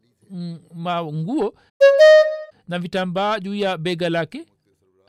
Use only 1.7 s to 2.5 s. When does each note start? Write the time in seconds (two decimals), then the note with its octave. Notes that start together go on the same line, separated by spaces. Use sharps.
1.81 C#5
1.99 D#5